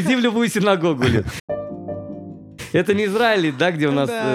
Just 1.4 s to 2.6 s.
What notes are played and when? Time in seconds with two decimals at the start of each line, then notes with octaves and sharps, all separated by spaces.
1.49 G#1 D5
1.69 G2 F3
1.88 G#1 D5
2.09 G2 F3
2.28 G#1